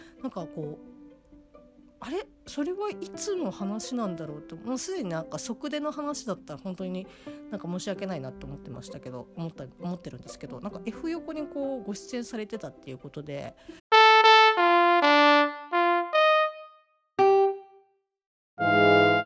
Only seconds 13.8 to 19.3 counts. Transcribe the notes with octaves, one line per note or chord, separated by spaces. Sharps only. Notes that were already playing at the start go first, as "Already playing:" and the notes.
A4
A4
F4
D4
F4
D#5
G4
G#2 E3 G#3 F5